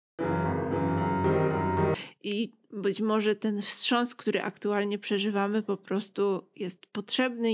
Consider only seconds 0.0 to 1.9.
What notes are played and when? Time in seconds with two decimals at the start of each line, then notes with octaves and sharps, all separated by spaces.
0.19 F#2 C#3 E3
0.45 G#1
0.71 F#2 C#3 E3
0.98 F#2
1.24 D#3 G3 C4
1.51 F#2
1.77 D#3 G3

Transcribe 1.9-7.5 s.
i być może ten wstrząs, który aktualnie przeżywamy, po prostu jest potrzebny,